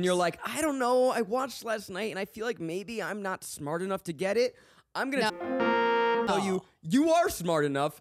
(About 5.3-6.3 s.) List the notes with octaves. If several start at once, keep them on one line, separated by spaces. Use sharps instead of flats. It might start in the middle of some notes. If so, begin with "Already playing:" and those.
Already playing: F3
C4 F4
F3 A#3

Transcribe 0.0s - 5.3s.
you're like, I don't know, I watched last night and I feel like maybe I'm not smart enough to get it. I'm gonna No.